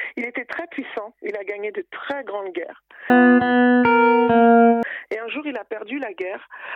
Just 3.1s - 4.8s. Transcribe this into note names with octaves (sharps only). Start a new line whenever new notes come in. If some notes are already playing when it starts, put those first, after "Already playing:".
Already playing: B3 F4
B3
A#4
A#3